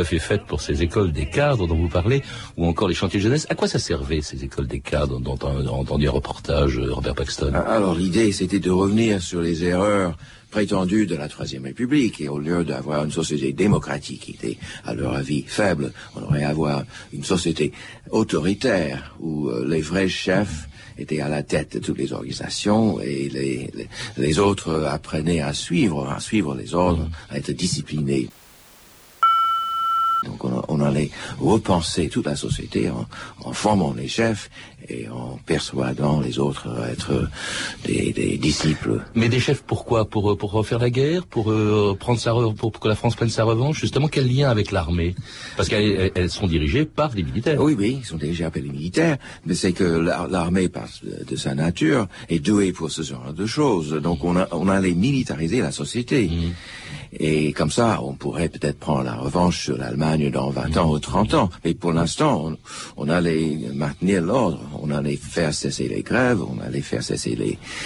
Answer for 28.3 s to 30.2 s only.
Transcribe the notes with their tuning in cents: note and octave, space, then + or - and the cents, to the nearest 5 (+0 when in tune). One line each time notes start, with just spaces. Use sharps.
E6 +30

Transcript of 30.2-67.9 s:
Donc on, allait repenser toute la société en formant les chefs et en persuadant les autres à être des, des disciples. Mais des chefs pourquoi? Pour pour refaire la guerre? Pour euh, prendre sa pour, pour, que la France prenne sa revanche? Justement, quel lien avec l'armée? Parce qu'elles sont dirigées par les militaires. Oui, oui, ils sont dirigés par les militaires, mais c'est que l'armée, par de sa nature, est douée pour ce genre de choses. Donc on a on allait militariser la société. Mmh. Et comme ça, on pourrait peut-être prendre la revanche sur l'Allemagne dans 20 ans ou 30 ans. Mais pour l'instant, on, on, allait maintenir l'ordre, on allait faire cesser les grèves, on allait faire cesser les,